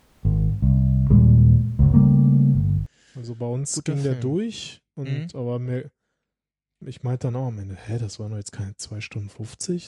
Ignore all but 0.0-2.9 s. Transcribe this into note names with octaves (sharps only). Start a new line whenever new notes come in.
G#1
C2
D#2 A#2 G3 G#3
G1 C#2
C#3 G3 A3 A#3
G1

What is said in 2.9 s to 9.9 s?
Also bei uns Guter ging der Film. durch und Mhm. aber mir, ich meinte dann auch am Ende, hä, das waren doch jetzt keine zwei Stunden 50,